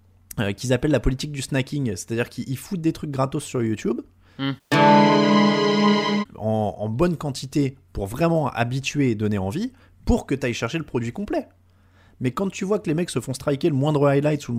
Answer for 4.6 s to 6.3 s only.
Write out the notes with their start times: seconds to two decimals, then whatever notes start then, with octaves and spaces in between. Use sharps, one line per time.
4.72 D3 E3 G#3 B5 C6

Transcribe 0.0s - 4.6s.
euh, qu'ils appellent la politique du snacking, c'est-à-dire qu'ils ils foutent des trucs gratos sur YouTube Mm.